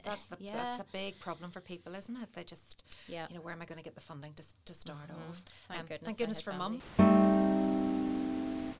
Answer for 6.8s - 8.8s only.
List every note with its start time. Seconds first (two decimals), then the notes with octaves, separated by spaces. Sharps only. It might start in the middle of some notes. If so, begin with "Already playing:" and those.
6.99 G3 A3 C4 D#4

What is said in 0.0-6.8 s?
Eh, that's the, yeah. that's a big problem for people, isn't it? They just, Yeah. you know, where am I going to get the funding to, to start mm-hmm. off? Thank um, goodness Thank goodness for mum.